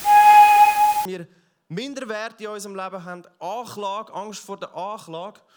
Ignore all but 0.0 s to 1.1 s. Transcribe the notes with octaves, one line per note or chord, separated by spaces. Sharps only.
G#5